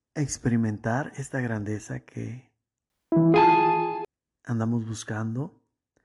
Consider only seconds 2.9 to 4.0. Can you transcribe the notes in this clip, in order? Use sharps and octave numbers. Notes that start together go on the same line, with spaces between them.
E3 E4
F4 G#4 G#5 A5